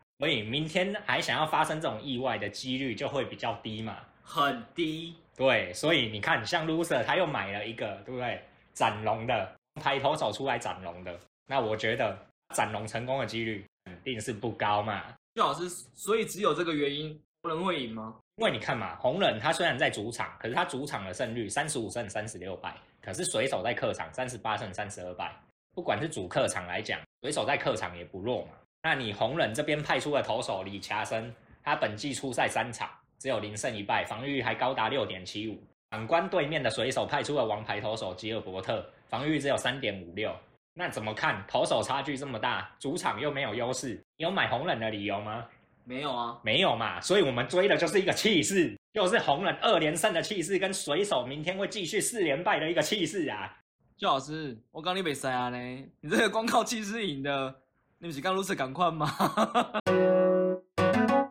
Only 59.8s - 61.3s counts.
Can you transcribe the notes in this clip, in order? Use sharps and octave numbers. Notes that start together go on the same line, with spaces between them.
E3 F#3
E3 F#3
A3 B3
B3 C#4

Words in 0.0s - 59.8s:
所以明天还想要发生这种意外的几率就会比较低嘛。很低。对，所以你看，像 loser 他又买了一个，对不对？斩龙的王牌投手出来斩龙的，那我觉得斩龙成功的几率肯定是不高嘛。旧老师，所以只有这个原因，不能会赢吗？因为你看嘛，红人他虽然在主场，可是他主场的胜率三十五胜三十六败，可是水手在客场三十八胜三十二败。不管是主客场来讲，水手在客场也不弱嘛。那你红人这边派出的投手李查森，他本季出赛三场，只有零胜一败，防御率还高达六点七五。反观对面的水手派出了王牌投手吉尔伯特，防御只有三点五六。那怎么看？投手差距这么大，主场又没有优势，你有买红人的理由吗？没有啊，没有嘛，所以我们追的就是一个气势，就是红人二连胜的气势，跟水手明天会继续四连败的一个气势啊！旧老师，我刚你被塞啊呢，你这个光靠气势赢的，你不是刚如此赶快吗？